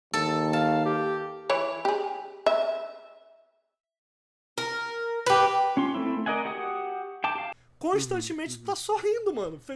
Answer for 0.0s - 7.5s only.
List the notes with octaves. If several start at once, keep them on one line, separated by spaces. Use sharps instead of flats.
D#2 A4
F5 A5
G4
E3 E4 C#5
G4 G#4
E5
A#4
G4 B4
C#4 F4 C6
A3 B3 C4 E4
A#4 D5 D#5 F#5 G#5
F#4 G4 F#5 D#6
G5 A5 D6
G4 F5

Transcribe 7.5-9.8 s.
Constantemente tu tá sorrindo, mano.